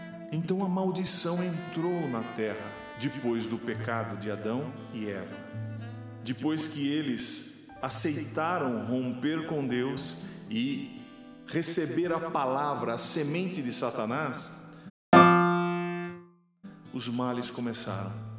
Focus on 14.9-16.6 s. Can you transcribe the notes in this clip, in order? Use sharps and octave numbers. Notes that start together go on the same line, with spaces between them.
F3 D6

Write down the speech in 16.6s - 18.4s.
os males começaram.